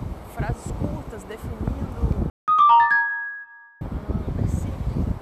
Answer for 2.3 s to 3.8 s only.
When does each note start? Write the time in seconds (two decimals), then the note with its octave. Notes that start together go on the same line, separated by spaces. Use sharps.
2.48 D#6
2.59 D6
2.69 A#5
2.80 A6
2.91 G#6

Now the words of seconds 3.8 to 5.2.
um versículo,